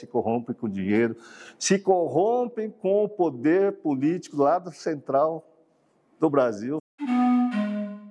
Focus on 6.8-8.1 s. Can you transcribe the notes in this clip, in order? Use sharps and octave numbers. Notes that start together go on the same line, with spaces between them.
D4
B3
G#3